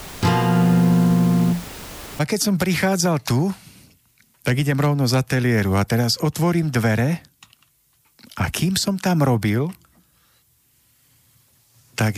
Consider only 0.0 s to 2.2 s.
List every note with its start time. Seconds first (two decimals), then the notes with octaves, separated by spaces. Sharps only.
0.23 B2 F3 A#3